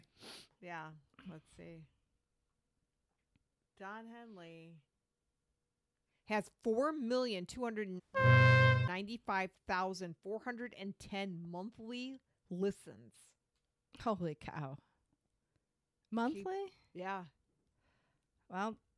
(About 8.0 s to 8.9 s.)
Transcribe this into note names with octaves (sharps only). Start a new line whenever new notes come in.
G2 B2 C5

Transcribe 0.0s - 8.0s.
Yeah. Let's see. Don Henley has four million two hundred ninety-five thousand four hundred